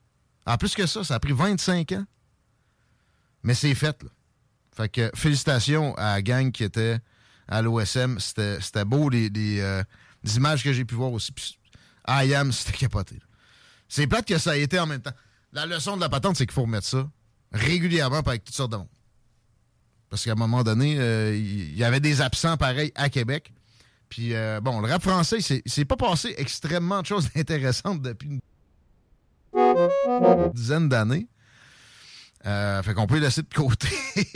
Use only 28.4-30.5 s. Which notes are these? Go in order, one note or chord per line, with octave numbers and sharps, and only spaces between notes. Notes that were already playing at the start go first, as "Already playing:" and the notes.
B3 F#4 G#4
F3 C5
C#5
B3
F3 F#3 A#3 B3
E2 F3